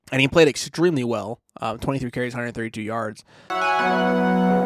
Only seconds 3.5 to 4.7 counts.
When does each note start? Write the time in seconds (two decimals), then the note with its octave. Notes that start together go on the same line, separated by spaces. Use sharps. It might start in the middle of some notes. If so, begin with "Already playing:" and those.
Already playing: F#3 E4 C#5 E5 F#5
3.61 G#5
3.79 F#3 B3 E4 F#5
4.49 C#3